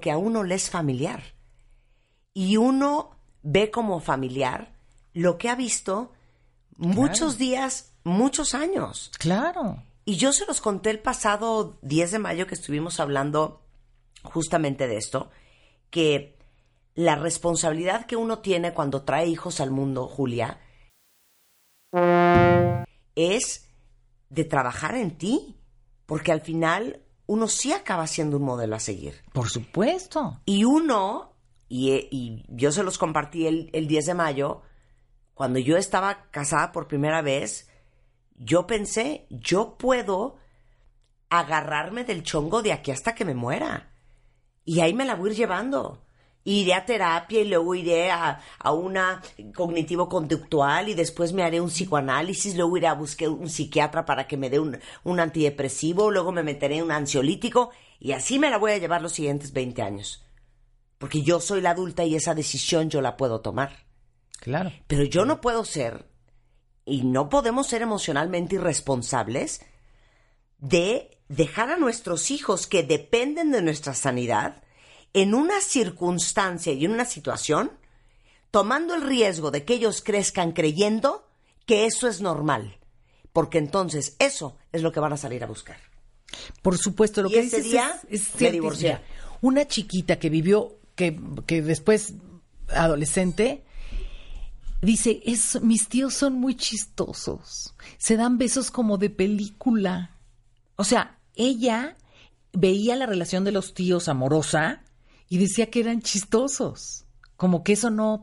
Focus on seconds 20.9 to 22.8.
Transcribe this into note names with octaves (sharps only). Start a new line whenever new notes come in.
F3
G2 B2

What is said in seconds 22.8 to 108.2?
es de trabajar en ti, porque al final uno sí acaba siendo un modelo a seguir. Por supuesto. Y uno, y, y yo se los compartí el, el 10 de mayo, cuando yo estaba casada por primera vez, yo pensé, yo puedo agarrarme del chongo de aquí hasta que me muera. Y ahí me la voy a ir llevando. Iré a terapia y luego iré a, a una cognitivo-conductual y después me haré un psicoanálisis, luego iré a buscar un psiquiatra para que me dé un, un antidepresivo, luego me meteré en un ansiolítico y así me la voy a llevar los siguientes 20 años. Porque yo soy la adulta y esa decisión yo la puedo tomar. Claro. Pero yo no puedo ser, y no podemos ser emocionalmente irresponsables de dejar a nuestros hijos que dependen de nuestra sanidad en una circunstancia y en una situación, tomando el riesgo de que ellos crezcan creyendo que eso es normal, porque entonces eso es lo que van a salir a buscar. Por supuesto, lo Y que ese dices día es, es me divorcié. Una chiquita que vivió, que, que después adolescente, dice, es, mis tíos son muy chistosos. Se dan besos como de película. O sea, ella veía la relación de los tíos amorosa y decía que eran chistosos. Como que eso no